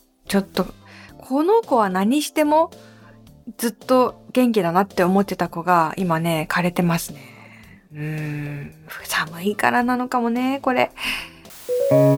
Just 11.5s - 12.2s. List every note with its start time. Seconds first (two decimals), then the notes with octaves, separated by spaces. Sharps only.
11.69 B4
11.80 C#5
11.91 C#3 D#5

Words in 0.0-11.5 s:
ちょっと、この子は何してもずっと元気だなって思ってた子が今ね、枯れてますね。うーん、寒いからなのかもね、これ。